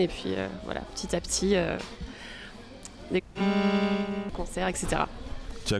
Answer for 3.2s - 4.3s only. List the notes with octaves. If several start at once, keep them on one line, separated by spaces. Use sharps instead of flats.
G3 G#3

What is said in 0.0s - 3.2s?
et puis euh, voilà, petit à petit, euh, des